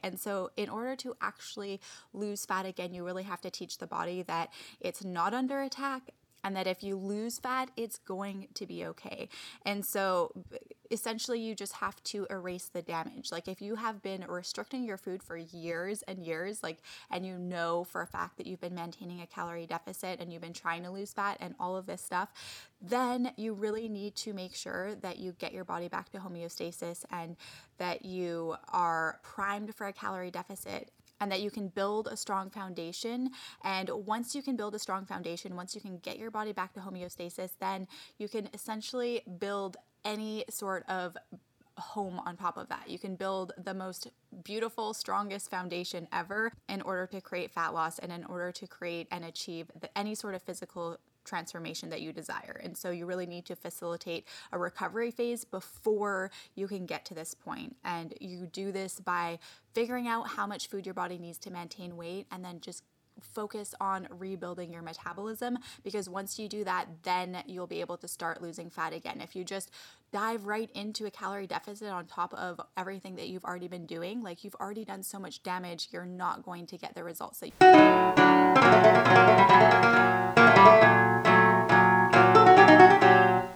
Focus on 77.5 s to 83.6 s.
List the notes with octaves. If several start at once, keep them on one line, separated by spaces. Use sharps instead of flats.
F#4
A2 F#3 D#4
A2 F#3 D4
C4
A#2 F#3 A#3
A3
A3
A#3
A#2 C4
F#3
A#3
A3
G3
A#2 F#3 G3
A3
A#3
A#3
A#2 F#3
A#2 F#3 A#3
A3
G3
A3
A#2 F#3
A#2 F#3 A3
A#2 F#3
A#2 F#3 A#3
A4
F#4
A#2 F#3 G4
D#4
F#4
G4
A#2 F#3 G4